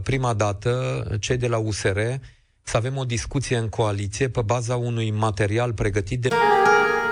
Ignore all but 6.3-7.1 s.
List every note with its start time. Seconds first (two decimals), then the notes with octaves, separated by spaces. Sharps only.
6.31 A#3 A#4
6.41 G#4
6.50 G4
6.60 G#4
6.65 A#4